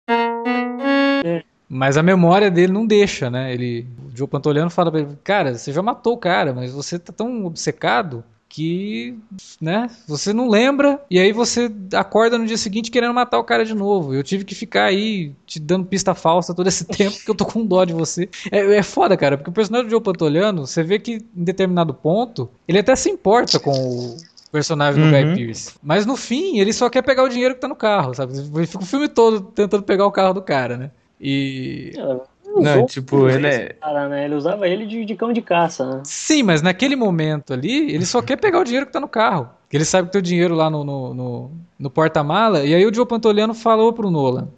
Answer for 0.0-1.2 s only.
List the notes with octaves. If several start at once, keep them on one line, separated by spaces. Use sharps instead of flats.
A#3
B3
C#4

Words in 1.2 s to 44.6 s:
É. Mas a memória dele não deixa, né? Ele, o Joe Pantoliano fala pra ele, cara, você já matou o cara, mas você tá tão obcecado que, né, você não lembra e aí você acorda no dia seguinte querendo matar o cara de novo. Eu tive que ficar aí te dando pista falsa todo esse tempo que eu tô com dó de você. É, é foda, cara, porque o personagem do Joe Pantoliano, você vê que em determinado ponto, ele até se importa com o personagem do Guy uhum. Pearce. Mas no fim, ele só quer pegar o dinheiro que tá no carro, sabe? Ele fica o filme todo tentando pegar o carro do cara, né? E. É, não, tipo, ele é. Cara, né? Ele usava ele de, de, cão de caça, né? Sim, mas naquele momento ali, ele só quer pegar o dinheiro que tá no carro. Que ele sabe que tem o dinheiro lá no, no, no, no porta-mala. E aí o Joe Pantoliano falou pro Nolan.